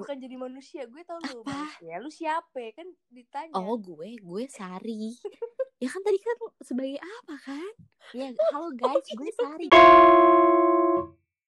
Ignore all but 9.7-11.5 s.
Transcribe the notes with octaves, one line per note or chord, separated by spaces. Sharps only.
E4 F4 C#5 C6 C#6